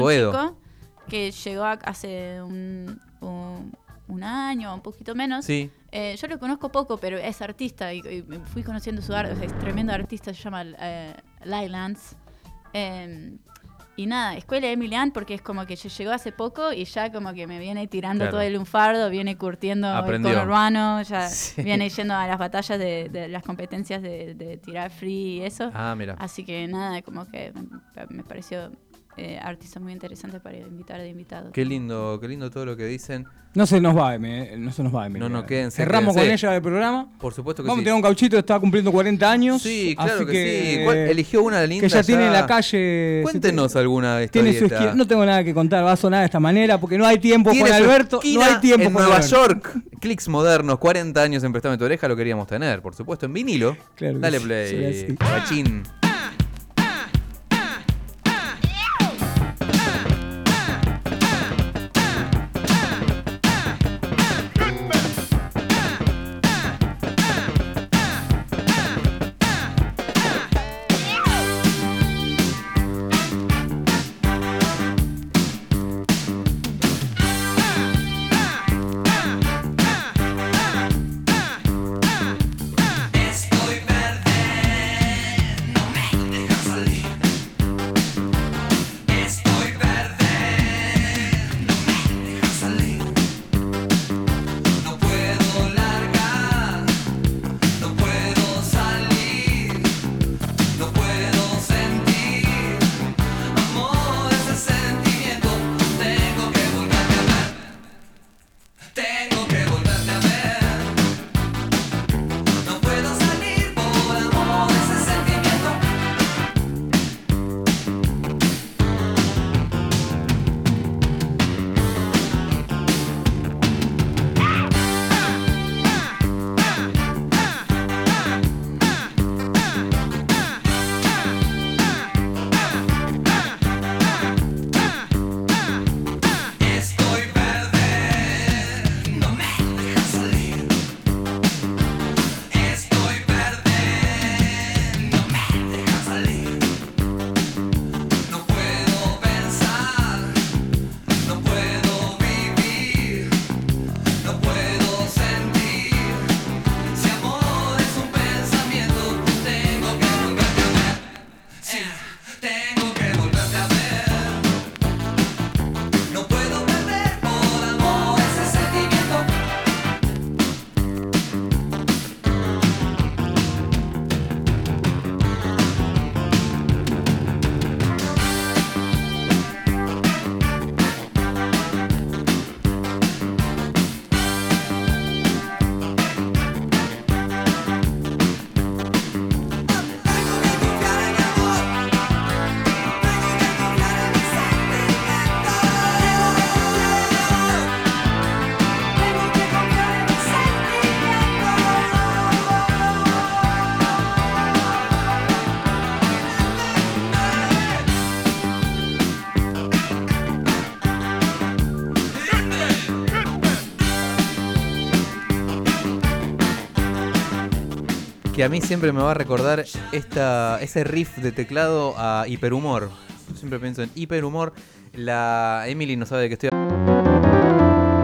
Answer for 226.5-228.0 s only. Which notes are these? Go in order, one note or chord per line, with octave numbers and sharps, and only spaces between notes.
F3 C4
F#2
F#3 B3 C#4
E2 C4 D4
G2 C#4 D#4
G4
E3 F#4
F4
F2 D4 E4
F2